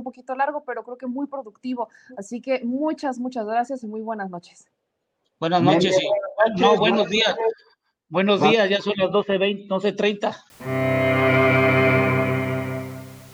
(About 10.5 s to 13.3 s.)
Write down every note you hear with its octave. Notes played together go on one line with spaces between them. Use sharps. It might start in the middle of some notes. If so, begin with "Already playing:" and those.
G2 C3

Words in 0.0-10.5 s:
poquito largo, pero creo que muy productivo. Así que muchas, muchas gracias y muy buenas noches. Buenas noches, y, no, buenos días. Buenos días, ya son las 12.20, 12.30.